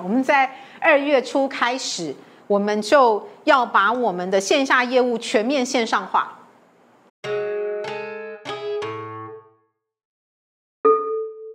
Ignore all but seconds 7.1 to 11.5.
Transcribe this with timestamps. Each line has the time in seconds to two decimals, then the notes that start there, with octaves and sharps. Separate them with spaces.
7.24 F#3 G#3
7.84 G#3 A4
8.45 D4 E4 G#4
8.82 A2
10.85 A4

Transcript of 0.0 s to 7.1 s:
我们在二月初开始，我们就要把我们的线下业务全面线上化。